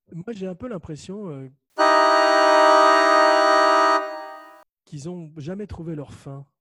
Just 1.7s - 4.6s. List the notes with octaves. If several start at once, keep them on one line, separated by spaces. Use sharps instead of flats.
D#4 E4 G4 D#5 A#5 F#6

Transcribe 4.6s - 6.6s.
qu'ils ont jamais trouvé leur fin.